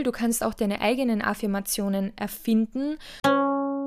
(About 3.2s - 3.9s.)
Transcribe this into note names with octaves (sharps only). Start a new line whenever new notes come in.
C#4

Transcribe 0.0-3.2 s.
Du kannst auch deine eigenen Affirmationen erfinden